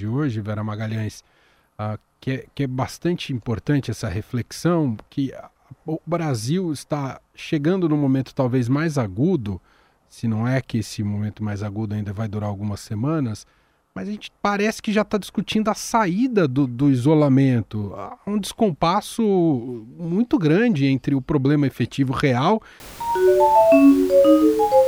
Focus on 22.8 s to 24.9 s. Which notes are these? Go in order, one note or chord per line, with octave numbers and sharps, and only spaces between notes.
A#5
F#4
D5
A5
E5
C#4
F#4
C#5
D#4
A4
G#5
C5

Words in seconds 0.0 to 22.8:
hoje, Vera Magalhães, uh, que, é, que é bastante importante essa reflexão, que o Brasil está chegando no momento talvez mais agudo, se não é que esse momento mais agudo ainda vai durar algumas semanas, mas a gente parece que já está discutindo a saída do, do, isolamento. Há um descompasso muito grande entre o problema efetivo real